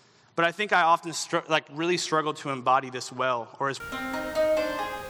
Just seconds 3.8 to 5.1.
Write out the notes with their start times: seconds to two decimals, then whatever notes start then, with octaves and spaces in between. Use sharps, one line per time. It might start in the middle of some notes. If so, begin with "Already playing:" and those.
Already playing: A#4
3.92 C4
4.13 D#4
4.35 D#4
4.57 D4 C5
4.79 G#4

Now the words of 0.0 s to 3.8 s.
But I think I often str- like really struggle to embody this well, or as